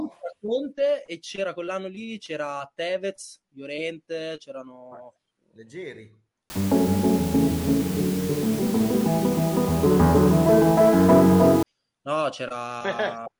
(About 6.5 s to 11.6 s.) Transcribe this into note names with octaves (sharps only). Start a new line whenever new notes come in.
G2
F#3 A3 C#4
G2
F#3 A3 C#4
E2
C#3 E3 A3 C#4
E2
C#3 E3 A3 C#4
F#2
D3 F#3
F#2
D3 F#3
A2
G3 B3
A2
G3 B3
E3
G3 B3
E3
G3 B3
E2
D3 F#3
E2
D3 F#3
E3
A3 E4
E3
A3 E4
F#2
C#3 F#3 B3 E4
F#2
C#3 F#3 B3 E4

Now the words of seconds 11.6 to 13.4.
no, c'era